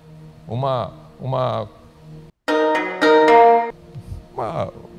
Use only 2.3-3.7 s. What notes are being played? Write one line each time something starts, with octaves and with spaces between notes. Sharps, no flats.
D#4 A#4
F#3
D#4 A#4
A#3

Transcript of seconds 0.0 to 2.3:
uma, uma,